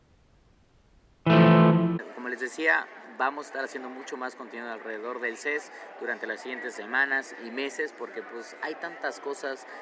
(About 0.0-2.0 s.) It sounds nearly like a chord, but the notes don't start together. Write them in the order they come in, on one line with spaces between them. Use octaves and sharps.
E3 A3 F3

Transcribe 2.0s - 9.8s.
como les decía, vamos a estar haciendo mucho más contenido alrededor del CES durante las siguientes semanas y meses porque pues hay tantas cosas